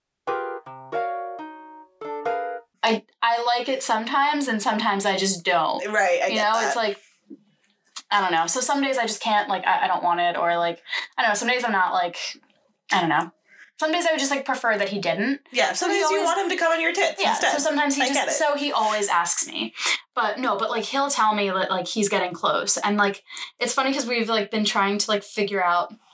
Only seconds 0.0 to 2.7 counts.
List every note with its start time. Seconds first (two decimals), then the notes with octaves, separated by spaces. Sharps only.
0.27 F4 G4 G#4 A#4 B4 G5
0.66 C3
0.92 F#4 A#4 C#5 D5 E5 F5
1.39 D#4
2.01 D4 A4
2.25 G#4 A#4 B4 F5